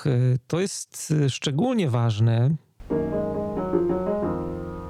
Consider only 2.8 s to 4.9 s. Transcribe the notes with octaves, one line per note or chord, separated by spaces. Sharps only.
F#2 D#3 A#3
G#3
G#3
F#3
F3
F#3
G#3
F2 D#3 C4